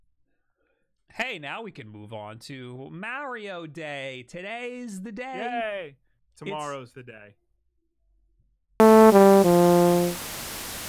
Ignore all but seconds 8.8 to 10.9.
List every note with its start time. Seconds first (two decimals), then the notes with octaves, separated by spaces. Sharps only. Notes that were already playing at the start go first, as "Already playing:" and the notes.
Already playing: A3
9.12 G3
9.44 F3